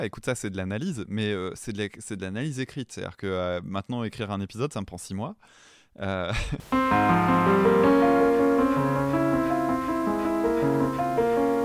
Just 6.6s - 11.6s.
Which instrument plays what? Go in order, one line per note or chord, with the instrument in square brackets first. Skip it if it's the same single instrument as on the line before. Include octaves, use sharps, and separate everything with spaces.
[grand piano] C4
G#2
F3
C4
G3
A#3
C#4
F4
A#3
C#4
C4
C#3
C#4
E4
C4
F4
C4
E4
G#3
E4
A#3
C#3
C4
F4
A#3
C#4